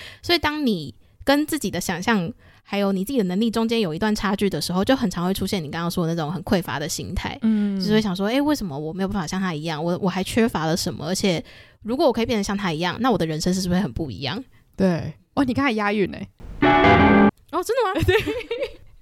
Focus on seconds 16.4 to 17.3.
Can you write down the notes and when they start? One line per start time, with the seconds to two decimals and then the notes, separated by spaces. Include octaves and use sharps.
16.62 D4 F#4 G4 D5 E5 G#5
16.84 F2 A2 G4 B4 F5 G#5
16.99 G#3 C#4 D4 G4 A4 B4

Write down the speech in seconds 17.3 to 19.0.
哦，真的吗？对。